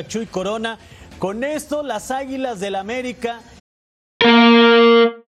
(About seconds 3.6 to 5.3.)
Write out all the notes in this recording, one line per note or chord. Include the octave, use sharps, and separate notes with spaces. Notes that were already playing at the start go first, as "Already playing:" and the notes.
A#3 A#4